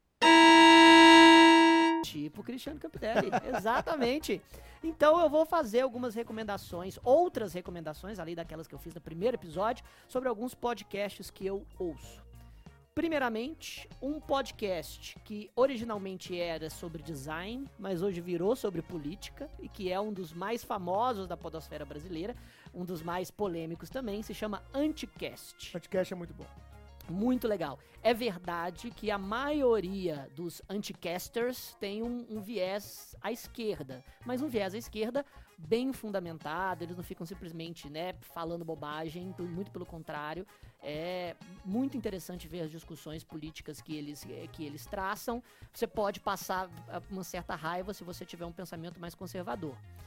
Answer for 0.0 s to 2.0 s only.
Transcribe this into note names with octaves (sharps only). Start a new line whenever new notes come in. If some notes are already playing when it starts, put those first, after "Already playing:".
E4 A#5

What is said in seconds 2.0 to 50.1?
Tipo Cristiano Capitelli, exatamente. Então eu vou fazer algumas recomendações, outras recomendações, além daquelas que eu fiz no primeiro episódio, sobre alguns podcasts que eu ouço. Primeiramente, um podcast que originalmente era sobre design, mas hoje virou sobre política e que é um dos mais famosos da podosfera brasileira, um dos mais polêmicos também, se chama Anticast. Podcast é muito bom. Muito legal. É verdade que a maioria dos anticasters tem um, um viés à esquerda, mas um viés à esquerda bem fundamentado, eles não ficam simplesmente, né, falando bobagem, muito pelo contrário. É muito interessante ver as discussões políticas que eles, eh, que eles traçam. Você pode passar ah, uma certa raiva se você tiver um pensamento mais conservador.